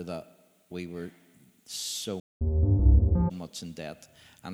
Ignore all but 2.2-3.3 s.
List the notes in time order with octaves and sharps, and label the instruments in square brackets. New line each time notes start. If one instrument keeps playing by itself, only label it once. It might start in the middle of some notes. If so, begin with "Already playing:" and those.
[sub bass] D#2
G2
C2
D#2
F3